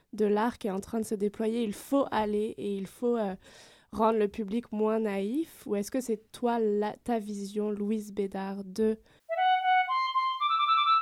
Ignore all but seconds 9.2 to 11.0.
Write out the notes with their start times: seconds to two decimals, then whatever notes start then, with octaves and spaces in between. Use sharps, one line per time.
9.29 E5
9.37 F#5
9.63 F#5
9.88 C6
10.14 C6
10.40 D6
10.49 E6
10.58 D6
10.67 E6
10.76 D6
10.85 E6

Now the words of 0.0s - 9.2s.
de l'art qui est en train de se déployer, il faut aller et il faut euh, rendre le public moins naïf Ou est-ce que c'est toi, ta vision, Louise Bédard, de